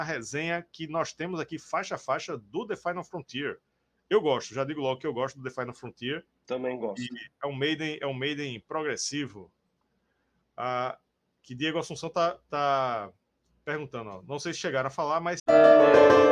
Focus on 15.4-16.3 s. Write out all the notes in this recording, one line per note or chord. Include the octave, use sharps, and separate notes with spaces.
D#3 D5 E5
D5 E5
D3 C#5
C5 D5
C5 D5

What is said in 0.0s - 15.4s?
resenha que nós temos aqui faixa a faixa do The Final Frontier. Eu gosto, já digo logo que eu gosto do The Final Frontier. Também gosto. E é um Maiden, é um Maiden progressivo. Ah, que Diego Assunção tá, tá perguntando, ó, não sei se chegaram a falar, mas